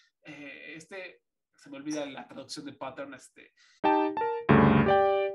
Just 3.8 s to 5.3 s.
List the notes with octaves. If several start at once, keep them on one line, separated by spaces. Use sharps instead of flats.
D#4 G4 G5 A5
A#4 A5
D2 G2 C#3 A3
G4 D5 G5